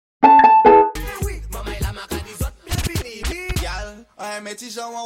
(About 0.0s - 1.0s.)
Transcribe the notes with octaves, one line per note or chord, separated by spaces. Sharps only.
C#4 A5
A5
E4 G#4 B4 A5